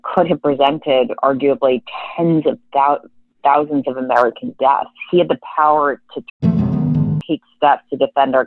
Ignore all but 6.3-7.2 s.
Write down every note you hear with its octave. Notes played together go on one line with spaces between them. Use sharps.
F#2 B2 F3 A3
A1 F#2 C3 G#3
G1 D#3 B3
A#1 G#2 D3 D#3